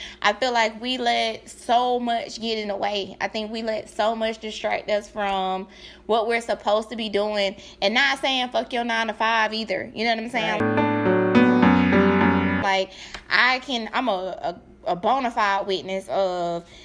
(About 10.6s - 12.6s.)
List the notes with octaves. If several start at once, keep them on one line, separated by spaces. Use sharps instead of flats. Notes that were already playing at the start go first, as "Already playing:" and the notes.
Already playing: A2 B3 D4
D4
F#3
B3
F#2
G3
F#2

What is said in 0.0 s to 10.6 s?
I feel like we let so much get in the way. I think we let so much distract us from what we're supposed to be doing. And not saying fuck your nine to five either. You know what I'm saying?